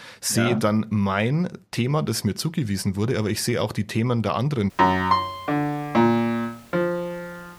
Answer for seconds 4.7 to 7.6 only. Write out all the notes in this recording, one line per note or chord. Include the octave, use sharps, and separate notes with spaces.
F#2
C6
D3
A#2
F3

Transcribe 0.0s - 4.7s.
sehe ja. dann mein Thema, das mir zugewiesen wurde, aber ich sehe auch die Themen der anderen